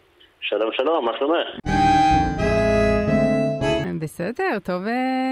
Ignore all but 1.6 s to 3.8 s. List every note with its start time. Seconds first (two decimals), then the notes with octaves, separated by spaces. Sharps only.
1.66 D1 D#3 G3 D4 G5 G#5
2.11 A#1 F2 D3
2.38 A1 F2 G#3 G#4 E5
3.07 D3 A3 C4 E5
3.61 D2 C#3 E4 G#4 A4